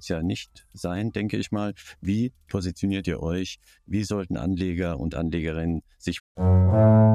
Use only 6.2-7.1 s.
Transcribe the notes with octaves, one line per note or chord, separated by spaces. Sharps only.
F#2
A2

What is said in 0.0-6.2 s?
es ja nicht sein, denke ich mal. Wie positioniert ihr euch? Wie sollten Anleger und Anlegerinnen sich